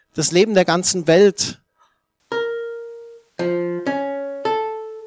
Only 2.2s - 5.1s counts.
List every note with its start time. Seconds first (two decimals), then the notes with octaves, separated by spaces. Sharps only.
2.32 A#4
3.39 F3
3.87 C#4
4.45 A4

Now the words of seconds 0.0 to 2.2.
das Leben der ganzen Welt.